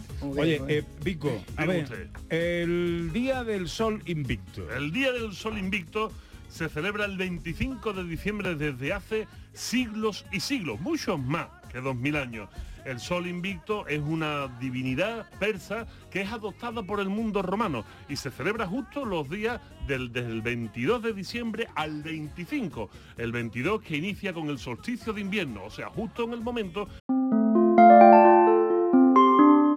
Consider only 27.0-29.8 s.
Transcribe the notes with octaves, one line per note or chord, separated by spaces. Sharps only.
C4
A3
F4
A3 F5
D5
F4 G5
A5
F4
A4
F4
C4
G4 C6
D4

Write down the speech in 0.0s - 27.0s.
Oye, eh, Vico, a ver, usted. el Día del Sol Invicto. El Día del Sol Invicto se celebra el 25 de diciembre desde hace siglos y siglos, muchos más que 2000 años. El Sol Invicto es una divinidad persa que es adoptada por el mundo romano y se celebra justo los días del, del 22 de diciembre al 25. El 22 que inicia con el solsticio de invierno, o sea, justo en el momento